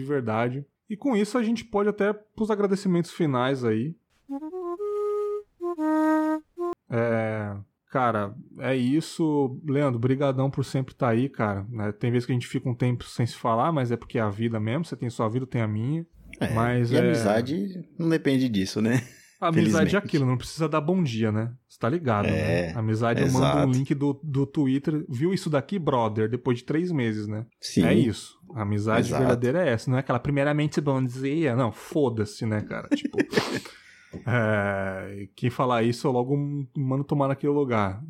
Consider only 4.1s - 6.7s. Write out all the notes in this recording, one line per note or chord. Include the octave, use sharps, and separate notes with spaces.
C#4
D#4
F#4
F4
G#4
F4
D#4
F4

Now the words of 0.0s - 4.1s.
verdade. E com isso a gente pode até pros agradecimentos finais aí.